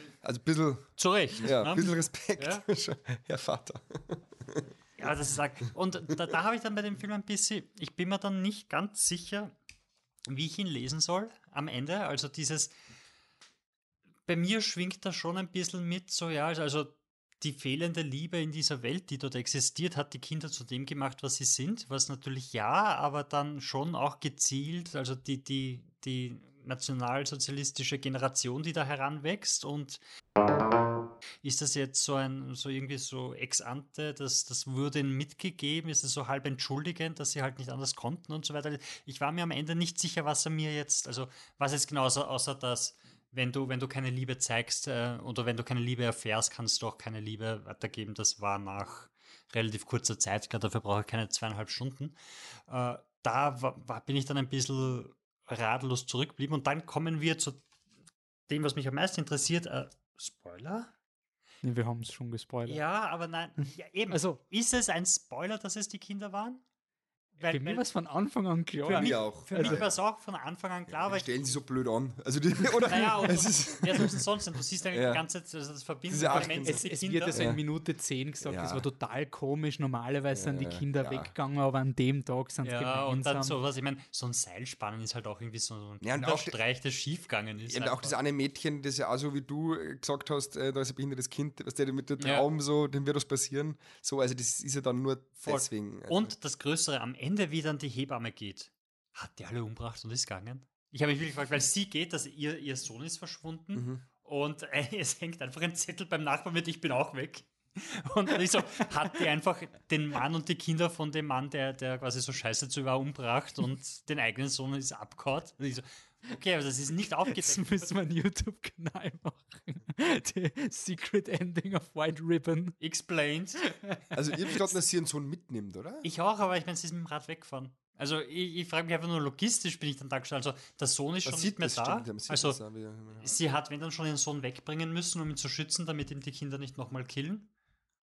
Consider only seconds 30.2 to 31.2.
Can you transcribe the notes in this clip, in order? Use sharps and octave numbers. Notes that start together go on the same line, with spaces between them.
G#2
D3
A2
A#2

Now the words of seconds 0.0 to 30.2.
also ein bisschen, zu Recht? ja, ne? ein bisschen Respekt, Ja. Herr Vater. Ja, das ist. Und da, da habe ich dann bei dem Film ein bisschen, ich bin mir dann nicht ganz sicher, wie ich ihn lesen soll am Ende. Also dieses, bei mir schwingt da schon ein bisschen mit, so ja, also die fehlende Liebe in dieser Welt, die dort existiert, hat die Kinder zu dem gemacht, was sie sind, was natürlich ja, aber dann schon auch gezielt, also die, die, die nationalsozialistische Generation, die da heranwächst und